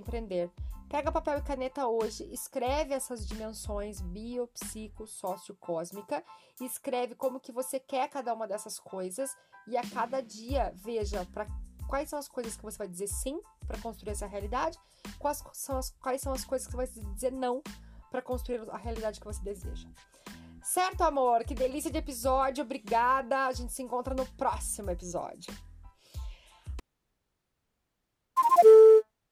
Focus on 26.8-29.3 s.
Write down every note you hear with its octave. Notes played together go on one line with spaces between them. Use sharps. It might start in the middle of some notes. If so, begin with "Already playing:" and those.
C6
A#5
C6
F5
A4